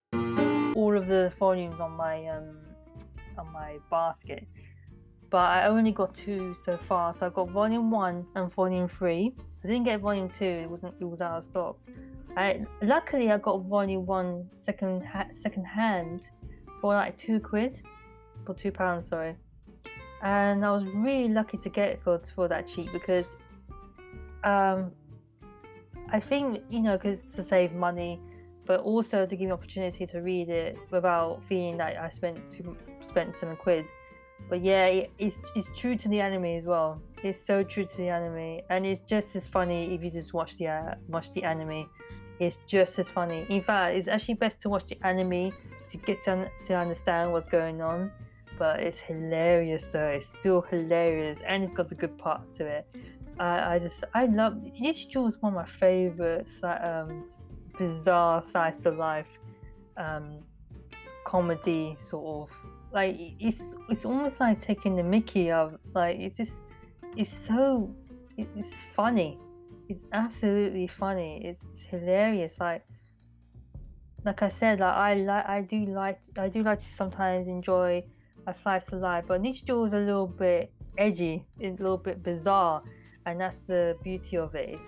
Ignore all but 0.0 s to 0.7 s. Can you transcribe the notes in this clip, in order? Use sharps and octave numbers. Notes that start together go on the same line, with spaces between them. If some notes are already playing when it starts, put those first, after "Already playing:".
A#2
G#3 D4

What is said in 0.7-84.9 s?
all of the volumes on my um on my basket, but I only got two so far. So I got volume one and volume three. I didn't get volume two. It wasn't. It was out of stock. I luckily I got volume one second ha- second hand for like two quid, for two pounds, sorry. And I was really lucky to get it for for that cheap because, um, I think you know because to save money, but also to give me opportunity to read it without feeling like I spent two spent seven quid. But yeah, it, it's it's true to the anime as well. It's so true to the anime, and it's just as funny if you just watch the uh, watch the anime it's just as funny. In fact, it's actually best to watch the anime to get to, to understand what's going on. But it's hilarious though. It's still hilarious, and it's got the good parts to it. I, I just I love Nichijou is one of my favorite um, bizarre sides of life um, comedy sort of like it's it's almost like taking the Mickey of like it's just it's so it's funny. It's absolutely funny. It's, it's hilarious. Like like I said, like I like I do like I do like to sometimes enjoy a slice of life, but Nichijou is a little bit edgy, a little bit bizarre, and that's the beauty of it.